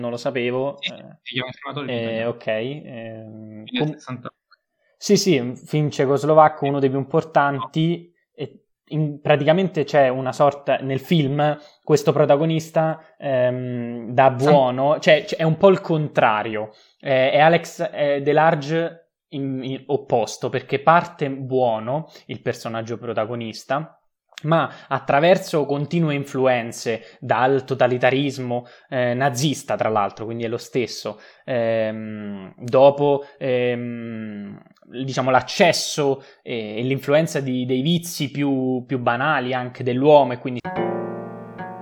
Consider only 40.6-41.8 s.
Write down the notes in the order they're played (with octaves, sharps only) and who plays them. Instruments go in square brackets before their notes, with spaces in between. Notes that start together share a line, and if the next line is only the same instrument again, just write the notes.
[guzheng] F#3
[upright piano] A#2 F3 A3 [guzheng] G3
[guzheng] F#3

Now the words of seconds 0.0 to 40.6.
non lo sapevo. Sì, eh, si chiama Il crematorio in eh, italiano. Ok. Eh, com- sì, sì, un film cecoslovacco, uno dei più importanti. E in, praticamente c'è una sorta, nel film, questo protagonista ehm, da buono, cioè, cioè, è un po' il contrario. Eh, è Alex eh, Delarge in, in opposto perché parte buono il personaggio protagonista ma attraverso continue influenze dal totalitarismo eh, nazista, tra l'altro, quindi è lo stesso, ehm, dopo ehm, diciamo, l'accesso e, e l'influenza di, dei vizi più, più, banali anche dell'uomo, e quindi